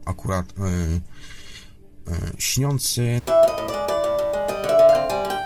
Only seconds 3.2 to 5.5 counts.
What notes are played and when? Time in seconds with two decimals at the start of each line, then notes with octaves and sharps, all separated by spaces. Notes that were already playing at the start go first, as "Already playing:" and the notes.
3.27 E3 E5
3.43 A2 D#5
3.58 A2
3.68 D5
3.74 G#3
3.88 E3 D5
4.04 A2
4.18 A2
4.33 G#3
4.48 G3 D#5
4.64 D3
4.69 E5
4.79 D3
4.89 F5
4.95 C4
5.09 G3 G#5
5.25 D3
5.30 G5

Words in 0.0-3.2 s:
akurat e, e, śniący,